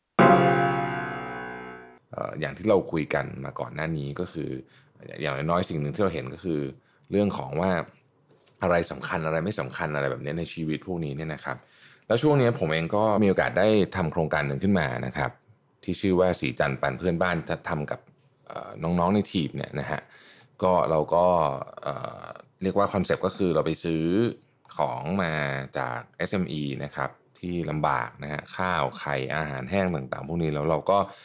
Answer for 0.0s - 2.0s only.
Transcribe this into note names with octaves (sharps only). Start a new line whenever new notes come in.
B1 C#3 F4 G4 C5 F5